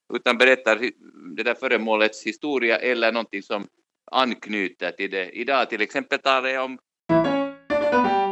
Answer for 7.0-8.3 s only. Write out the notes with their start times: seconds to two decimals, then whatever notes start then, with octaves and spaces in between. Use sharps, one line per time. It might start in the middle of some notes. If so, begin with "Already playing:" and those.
7.09 E3 E4
7.24 C#4 C#5
7.70 D4 D5
7.81 D4 D5
7.92 B3 B4
8.04 G3 G4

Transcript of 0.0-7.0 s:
utan berättar det där föremålets historia eller någonting som anknyter till det. Idag till exempel talar jag om